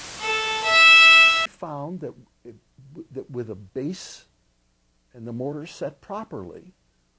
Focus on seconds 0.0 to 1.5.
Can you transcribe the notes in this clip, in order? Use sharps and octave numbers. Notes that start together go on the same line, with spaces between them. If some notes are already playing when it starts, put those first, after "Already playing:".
A4
E5